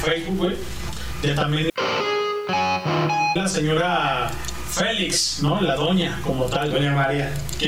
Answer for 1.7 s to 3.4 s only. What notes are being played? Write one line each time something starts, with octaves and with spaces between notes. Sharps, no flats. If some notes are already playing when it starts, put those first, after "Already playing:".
D4 G4 A#4 C5
G#4
F#3 G#5
D#3 E3 F4
G#5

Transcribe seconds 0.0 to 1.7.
Facebook, güey. De también